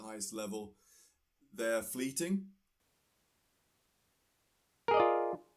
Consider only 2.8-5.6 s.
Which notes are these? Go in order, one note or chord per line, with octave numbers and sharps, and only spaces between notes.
F4 G#4 A#4 D5 D#5